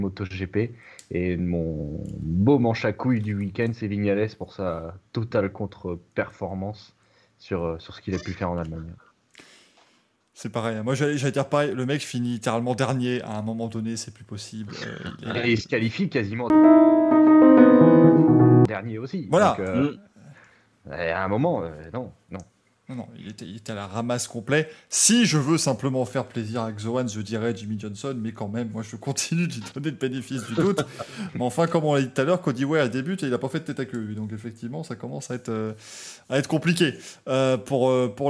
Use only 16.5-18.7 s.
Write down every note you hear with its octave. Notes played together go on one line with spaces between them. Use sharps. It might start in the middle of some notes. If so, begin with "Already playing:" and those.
Already playing: D#4
E4
D#4
D#4
C4
B3
E3
E3
D#3
B2
B2